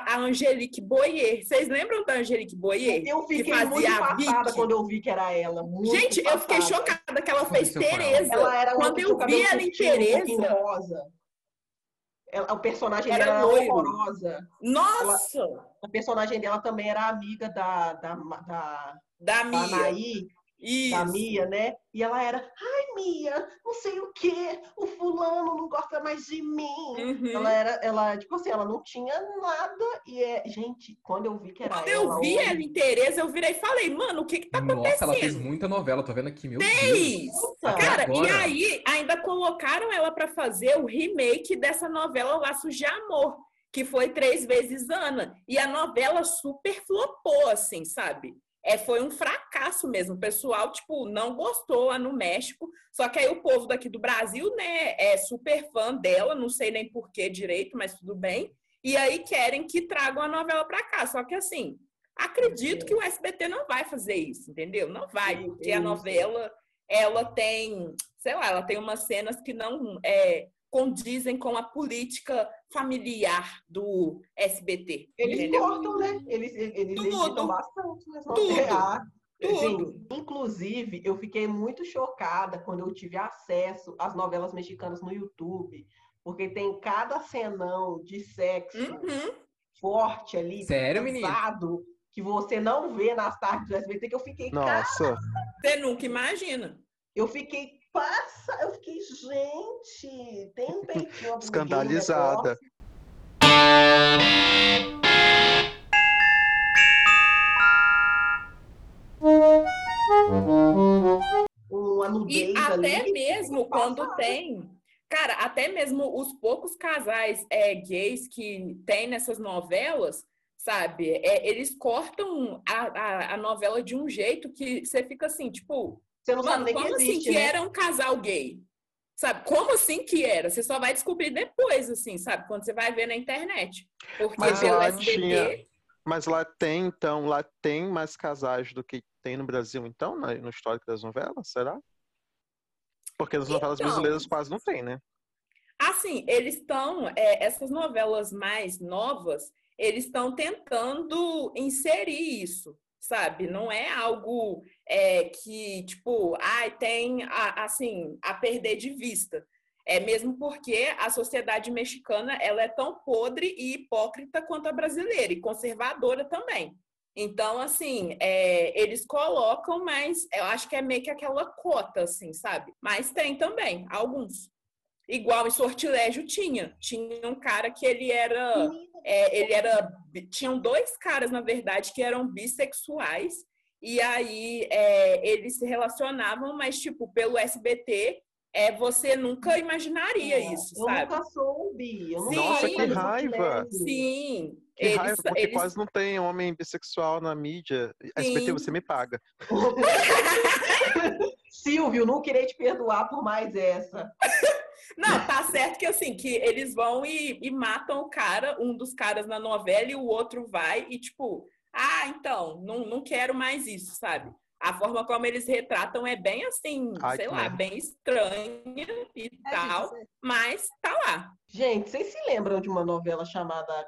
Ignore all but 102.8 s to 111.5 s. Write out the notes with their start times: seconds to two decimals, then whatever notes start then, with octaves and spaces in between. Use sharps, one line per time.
103.42 D3 D4
104.20 B4 F5
105.05 F4 G#4
105.93 G#5 G#6 C7 E7 F7
106.20 A6
106.75 G#6 A#6 C#7 D7 E7 F7
107.06 D#6 E7
107.56 B5 F6
109.23 D#4
109.38 D#4
109.65 F#5
109.88 A#5
110.10 G#4
110.26 G2
110.44 D#3
110.72 G3
110.99 F#3
111.20 G5
111.33 G#4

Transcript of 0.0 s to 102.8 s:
a Angelique Boyer. Vocês lembram da Angelique Boyer? Eu que fiquei fazia muito a impactada Vicky? quando eu vi que era ela. muito Gente, eu fiquei chocada que ela fez Tereza. Ela era Quando eu vi ela em Tereza, rosa. Ela- o personagem Era dela era horrorosa. Nossa! A personagem dela também era amiga da, da, da, Da da. Anaí, Isso. da Mia, né? E ela era, ai, Mia, não sei o quê, o fulano não gosta mais de mim. Uhum. Ela era, ela, tipo assim, ela não tinha nada. E é, gente, quando eu vi que era Quando ela. eu vi hoje- ela em Tereza, eu virei e falei, mano, o que que tá Nossa, ela fez acontecendo? muita novela, tô vendo aqui, meu Deus. Fez! Nossa, Cara, agora. e aí ainda colocaram ela pra fazer o remake dessa novela Laços de Amor, que foi três vezes Ana. E a novela super flopou, assim, sabe? É, foi um fracasso mesmo. O pessoal, tipo, não gostou lá no México. Só que aí o povo daqui do Brasil, né, é super fã dela, não sei nem por que direito, mas tudo bem. E aí querem que tragam a novela pra cá. Só que assim, acredito que o SBT não vai fazer isso, entendeu? Não vai, porque a novela ela tem, sei lá, ela tem umas cenas que não é, condizem com a política familiar do SBT. Eles entendeu? cortam, né? Eles, eles Tudo. editam bastante. Mas não Tudo. Tudo. Sim. Inclusive, eu fiquei muito chocada quando eu tive acesso às novelas mexicanas no YouTube, porque tem cada cenão de sexo Uhum. forte ali, Sério, pesado, que você não vê nas tardes do SBT, que eu fiquei, cara, Nossa, Você nunca imagina. eu fiquei passa, eu fiquei, gente, tem um peitinho, um Escandalizada.